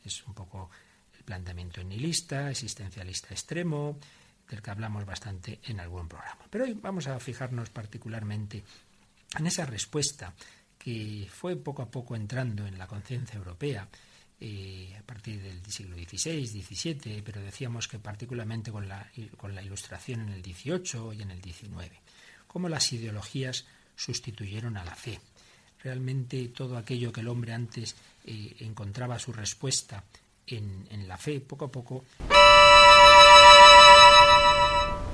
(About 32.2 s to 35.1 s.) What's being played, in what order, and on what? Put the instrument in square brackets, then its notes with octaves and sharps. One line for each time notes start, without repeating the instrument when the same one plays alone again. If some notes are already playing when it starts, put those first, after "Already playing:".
[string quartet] D5 B5 E6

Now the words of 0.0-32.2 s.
Es un poco el planteamiento nihilista, existencialista extremo, del que hablamos bastante en algún programa. Pero hoy vamos a fijarnos particularmente en esa respuesta que fue poco a poco entrando en la conciencia europea eh, a partir del siglo XVI, XVII, pero decíamos que particularmente con la, con la ilustración en el XVIII y en el XIX, cómo las ideologías sustituyeron a la fe. Realmente todo aquello que el hombre antes eh, encontraba su respuesta en, en, la fe, poco a poco